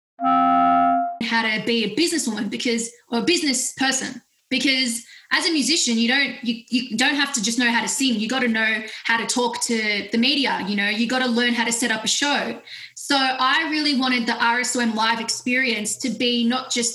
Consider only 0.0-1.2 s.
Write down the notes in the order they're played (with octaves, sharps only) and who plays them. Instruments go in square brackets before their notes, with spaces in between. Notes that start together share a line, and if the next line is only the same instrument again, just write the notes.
[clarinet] C4 [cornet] F5